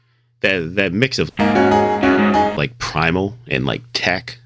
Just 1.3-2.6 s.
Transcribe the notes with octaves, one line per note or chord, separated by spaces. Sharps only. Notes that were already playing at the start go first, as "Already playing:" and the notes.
G#2 A#3 D#4
C#4 F#4
D#4 G#4
F#2 C#4 F#4
G#2
D#4 G#4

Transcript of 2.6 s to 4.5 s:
like primal and like tech,